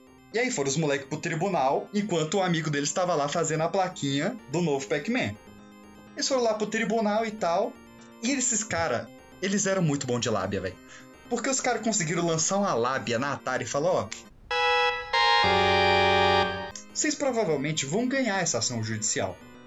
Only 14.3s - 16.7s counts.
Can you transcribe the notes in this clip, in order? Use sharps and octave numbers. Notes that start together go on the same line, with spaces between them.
B4 G#5 E6
A#4 C5 G#5 A#5 C6
F#2 G4 G#4 D5 A#5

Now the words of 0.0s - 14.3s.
E aí foram os moleques pro tribunal, enquanto o amigo deles estava lá fazendo a plaquinha do novo Pac-Man. Eles foram lá pro tribunal e tal. E esses caras, eles eram muito bons de lábia, velho. Porque os caras conseguiram lançar uma lábia na Atari e falar, ó,